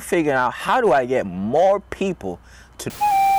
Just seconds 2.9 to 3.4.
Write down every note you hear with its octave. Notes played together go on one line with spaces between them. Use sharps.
G#5
G5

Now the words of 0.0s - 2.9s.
figuring out how do I get more people to